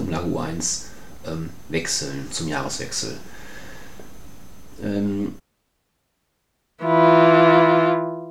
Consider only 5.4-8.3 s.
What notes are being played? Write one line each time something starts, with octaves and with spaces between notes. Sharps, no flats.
E3 F4